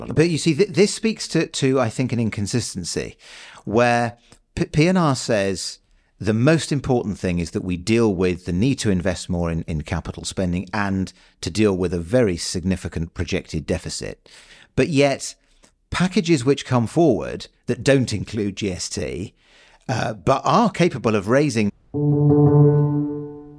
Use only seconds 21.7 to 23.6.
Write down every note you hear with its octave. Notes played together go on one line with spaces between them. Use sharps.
D3
D3
D3
D3